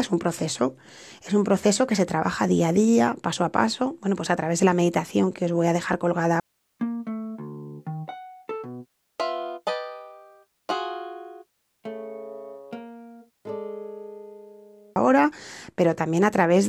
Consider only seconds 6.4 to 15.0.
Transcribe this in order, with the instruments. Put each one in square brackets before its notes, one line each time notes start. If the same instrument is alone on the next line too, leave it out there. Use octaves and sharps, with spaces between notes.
[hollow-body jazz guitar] A#3
A3
D2
D#3
F#5
A4
B2
[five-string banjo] B3 F4 E5
G4 B4 D#5 A5
F4 F#4 G#4
[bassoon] C#3 [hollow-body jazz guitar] A3
[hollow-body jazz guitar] A#3
[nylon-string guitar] G#3 A4 D5